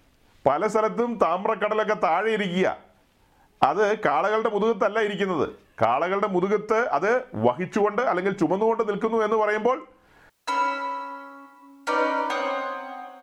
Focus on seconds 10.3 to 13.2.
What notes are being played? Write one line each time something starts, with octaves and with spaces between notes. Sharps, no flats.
C#4 B5 E6
C#4 D#4 B4 D5
C4 C#5 F#5 D#6